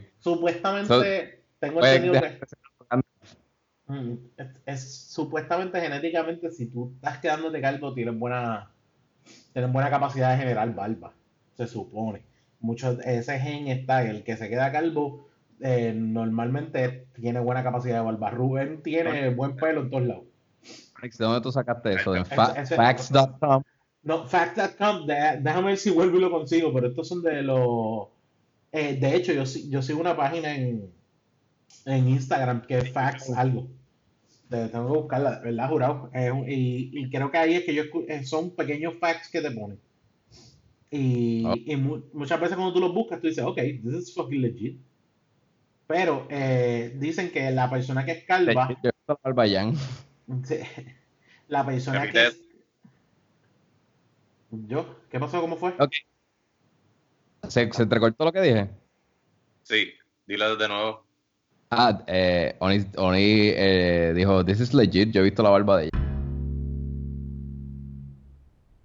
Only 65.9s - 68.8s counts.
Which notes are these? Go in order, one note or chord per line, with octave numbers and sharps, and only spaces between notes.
C#2 B3